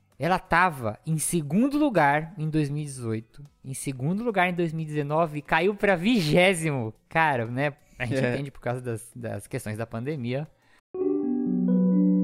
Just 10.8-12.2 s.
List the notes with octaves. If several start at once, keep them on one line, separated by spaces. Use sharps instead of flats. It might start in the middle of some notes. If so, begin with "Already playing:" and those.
F#4
D4 G4
B3
F#3
F#3 B4
D4